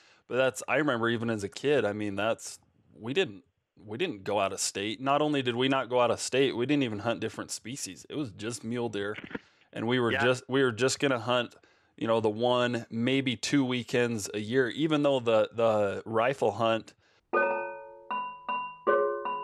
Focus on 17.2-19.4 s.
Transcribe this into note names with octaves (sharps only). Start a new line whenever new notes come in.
F4 A4 C#5 A5
A#5
A5
B5
B5
F4 G#4 C#5 C6
B5